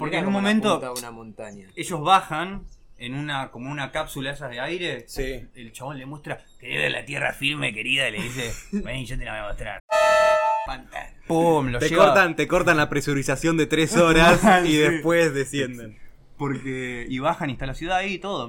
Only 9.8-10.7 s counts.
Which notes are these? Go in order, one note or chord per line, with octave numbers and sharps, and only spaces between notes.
D#5 E5 A5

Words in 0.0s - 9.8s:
Porque era en un la momento- punta de una montaña. Ellos bajan en una como una cápsula esas de aire. Sí. El chabón le muestra, ver la tierra firme, querida, y le dice, ven, yo te la voy a mostrar.